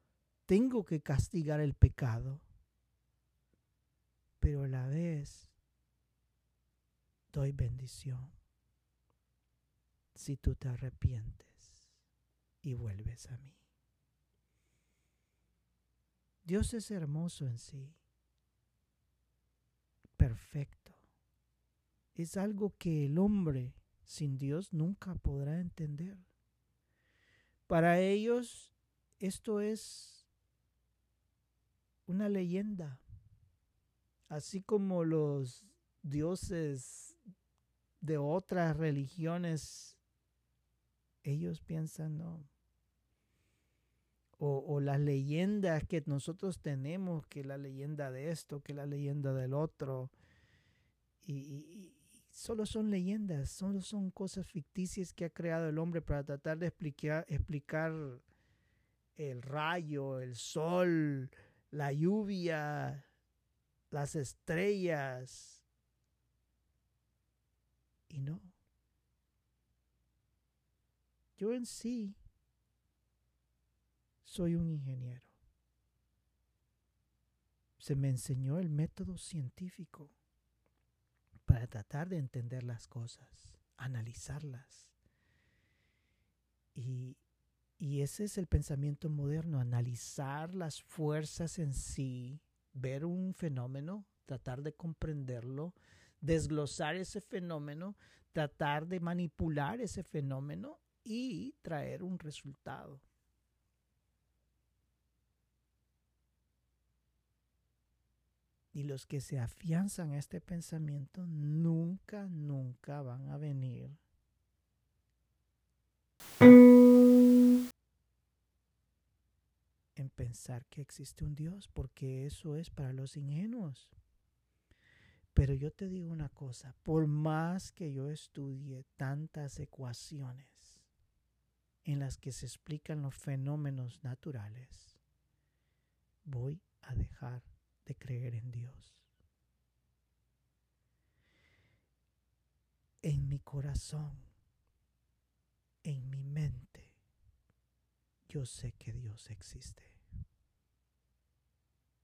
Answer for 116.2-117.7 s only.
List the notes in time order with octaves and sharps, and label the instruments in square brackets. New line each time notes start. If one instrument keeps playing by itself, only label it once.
[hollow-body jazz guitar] B3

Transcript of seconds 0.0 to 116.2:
tengo que castigar el pecado, pero a la vez doy bendición si tú te arrepientes y vuelves a mí. Dios es hermoso en sí, perfecto. Es algo que el hombre sin Dios nunca podrá entender. Para ellos esto es una leyenda, así como los dioses de otras religiones, ellos piensan, no. O, las leyendas que nosotros tenemos, que la leyenda de esto, que la leyenda del otro. y, solo son leyendas, solo son cosas ficticias que ha creado el hombre para tratar de explicar, explicar el rayo, el sol, la lluvia, las estrellas. Y no. Yo en sí soy un ingeniero. Se me enseñó el método científico para tratar de entender las cosas, analizarlas. Y, y ese es el pensamiento moderno, analizar las fuerzas en sí, ver un fenómeno, tratar de comprenderlo, desglosar ese fenómeno, tratar de manipular ese fenómeno y traer un resultado. Y los que se afianzan a este pensamiento nunca, nunca van a venir